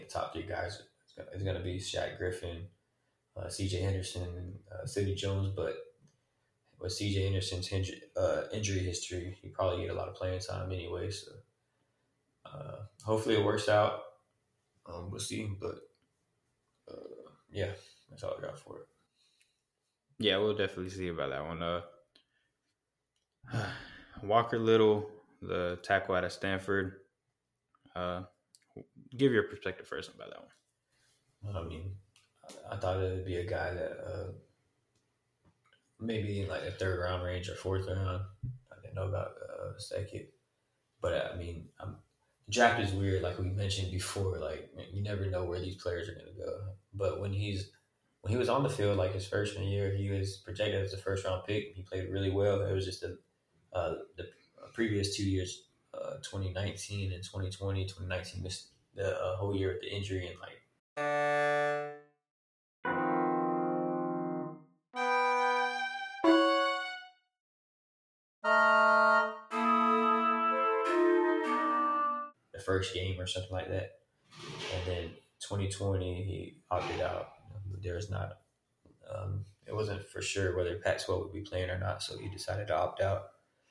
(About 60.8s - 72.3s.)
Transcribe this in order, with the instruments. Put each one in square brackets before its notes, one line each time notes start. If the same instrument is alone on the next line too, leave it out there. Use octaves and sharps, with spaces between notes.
[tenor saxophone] D3
[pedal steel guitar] D#3 F3 C4 F#4 B4
[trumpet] B3 [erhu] G5
[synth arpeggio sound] E4 [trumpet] C#5 [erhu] F#5
[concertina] A3 D#5 A#5 F6
[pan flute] A#3 [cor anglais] E4 [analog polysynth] A4 [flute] D#6
[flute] C5
[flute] D#4 [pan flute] F4
[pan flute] B3 [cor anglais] D4